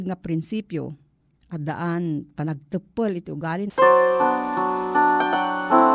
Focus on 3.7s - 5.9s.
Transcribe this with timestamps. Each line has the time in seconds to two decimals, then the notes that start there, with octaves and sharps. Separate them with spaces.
3.78 F#3 C5 D5
4.20 B3 D4
4.57 F#3
4.95 B3 D4
5.20 G5
5.33 F#3 F#5
5.70 A3 C4 E4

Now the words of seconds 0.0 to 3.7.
nga prinsipyo, at daan iti ugali